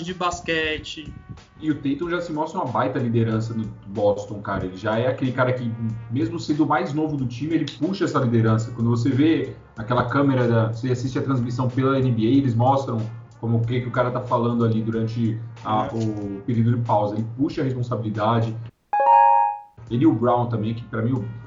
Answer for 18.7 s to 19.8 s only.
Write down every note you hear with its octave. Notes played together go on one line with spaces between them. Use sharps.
G#5
C#5
A#5
G#5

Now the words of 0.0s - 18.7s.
de basquete. E o Tatum já se mostra uma baita liderança no Boston, cara. Ele já é aquele cara que, mesmo sendo o mais novo do time, ele puxa essa liderança. Quando você vê aquela câmera, da, você assiste a transmissão pela NBA, eles mostram como o que, que o cara tá falando ali durante a, o período de pausa. Ele puxa a responsabilidade.